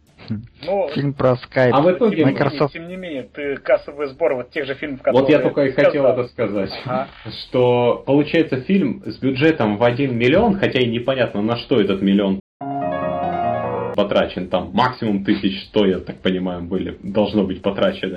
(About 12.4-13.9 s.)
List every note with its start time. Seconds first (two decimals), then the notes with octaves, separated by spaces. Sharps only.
12.61 C#3 F5
12.71 F5
12.81 F2 D#5
12.92 C#5
13.01 F2 D#5
13.13 F5
13.23 F3 F#5
13.32 F5
13.43 A#2 D#5
13.54 C#5
13.63 B1 B4
13.74 A#4